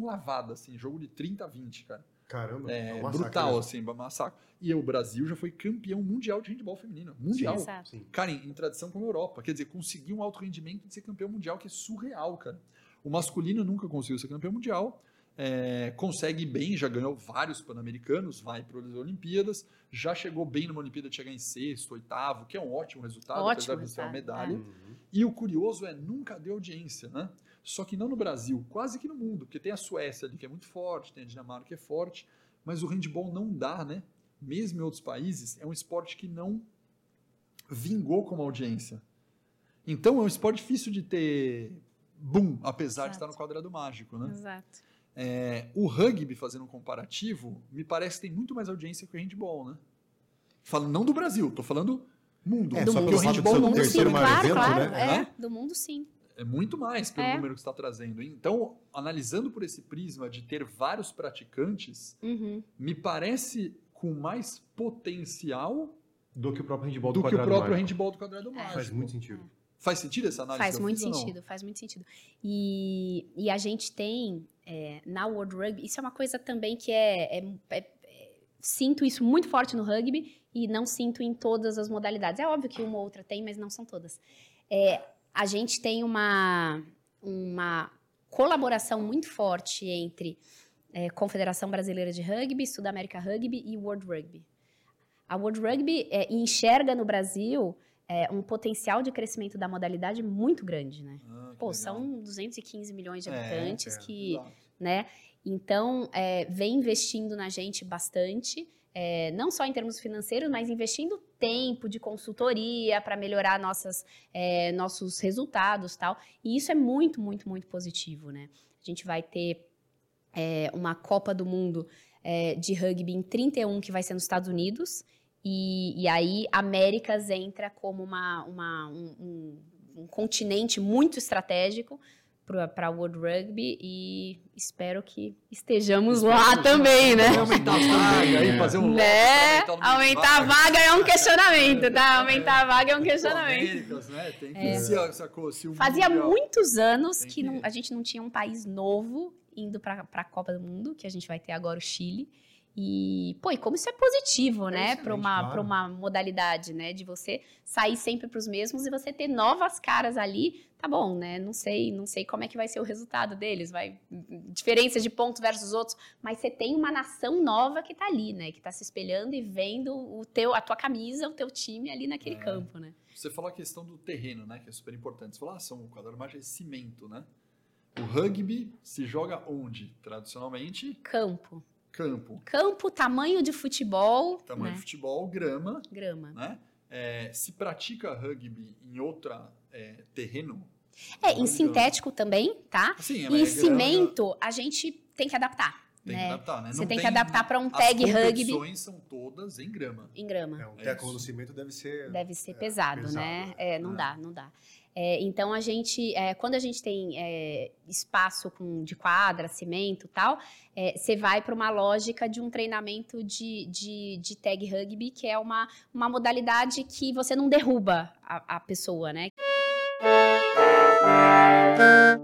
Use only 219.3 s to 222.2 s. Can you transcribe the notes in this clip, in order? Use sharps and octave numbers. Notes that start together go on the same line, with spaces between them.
C#5
A3 A4 C#5
A#1 D#2 D3 A4 A#4 E5
D3 G3 F5
A#3 G6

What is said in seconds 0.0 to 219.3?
lavada, assim, jogo de 30 a 20, cara. Caramba. É, um massacre brutal, mesmo. assim, massacre. E o Brasil já foi campeão mundial de handball feminino. Mundial. Sim. Cara, em, em tradição com a Europa. Quer dizer, conseguiu um alto rendimento de ser campeão mundial, que é surreal, cara. O masculino nunca conseguiu ser campeão mundial. é, consegue bem, já ganhou vários Pan-Americanos, vai para as Olimpíadas, já chegou bem numa Olimpíada de chegar em sexto, oitavo, que é um ótimo resultado, Ótimo apesar de ser uma medalha. Uhum. E o curioso é, nunca deu audiência, né? Só que não no Brasil, quase que no mundo, porque tem a Suécia ali que é muito forte, tem a Dinamarca que é forte, mas o handball não dá, né? Mesmo em outros países, é um esporte que não vingou como audiência. Então é um esporte difícil de ter boom, apesar de Exato. estar no quadrado mágico, né? Exato. É, o rugby, fazendo um comparativo, me parece que tem muito mais audiência que o handball, né? Falando não do Brasil, tô falando mundo. É, do só mundo, pelo sim, fato de do ser o mundo terceiro sim, maior claro, evento, claro. né? É, do mundo sim. É muito mais pelo É. número que está trazendo. Então, analisando por esse prisma de ter vários praticantes, Uhum. me parece com mais potencial Do que o próprio handball do do, que o quadrado próprio mágico. handball do quadrado mágico. Faz muito sentido. Faz sentido essa análise? Faz muito fiz sentido, faz muito sentido. E, e a gente tem é, na World Rugby, isso é uma coisa também que é, é- é- é- Sinto isso muito forte no rugby e não sinto em todas as modalidades. É óbvio que uma ou outra tem, mas não são todas. A gente tem uma, uma colaboração muito forte entre é, Confederação Brasileira de Rugby, Sudamérica Rugby e World Rugby. A World Rugby é, enxerga no Brasil é, um potencial de crescimento da modalidade muito grande, né? Ah, Pô, legal. são 215 milhões de É, habitantes que, né? Então, é, vem investindo na gente bastante, é, não só em termos financeiros, mas investindo tempo de consultoria para melhorar nossas, é, nossos resultados tal. E isso é muito, muito, muito positivo, né? A gente vai ter é, uma Copa do Mundo é, de rugby em 31, que vai ser nos Estados Unidos. E, e aí, Américas entra como uma, uma, um- um- um continente muito estratégico para World Rugby e espero que estejamos lá também, né? Aumentar a vaga aí, fazer um né? Aumentar a vaga é um questionamento, tá? Aumentar a vaga é um questionamento. Né? É. Fazia muitos anos que, que... Não, a gente não tinha um país novo indo para a Copa do Mundo, que a gente vai ter agora o Chile. E, pô, e como isso é positivo, é né, para uma, claro. uma modalidade, né, de você sair sempre para os mesmos e você ter novas caras ali, tá bom, né, não sei, não sei como é que vai ser o resultado deles, vai, diferença de pontos versus outros, mas você tem uma nação nova que tá ali, né, que tá se espelhando e vendo o teu, a tua camisa, o teu time ali naquele é. campo, né. Você falou a questão do terreno, né, que é super importante, você falou, ah, são, o quadro mais é cimento, né, o rugby se joga onde, tradicionalmente? Campo. Campo. Campo, tamanho de futebol. Tamanho né? de futebol, grama. Grama. Né? É, se pratica rugby em outra é, terreno. É, em sintético também, tá? Sim, e em cimento, grama. a gente tem que adaptar. Tem né? que adaptar, né? Você tem, tem, que adaptar para um tag rugby. As são todas em grama. Em grama. É, um teco no cimento deve ser... Deve ser pesado, pesado, né? É, não é. dá, não dá. É, então a gente, é, quando a gente tem é, espaço com, de quadra, cimento tal, é, você vai para uma lógica de um treinamento de, de, de, tag rugby, que é uma, uma modalidade que você não derruba a, a, pessoa, né?